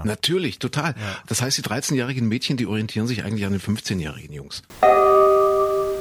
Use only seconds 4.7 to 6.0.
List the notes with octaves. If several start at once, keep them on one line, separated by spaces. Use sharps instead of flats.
G4 D#5 F#5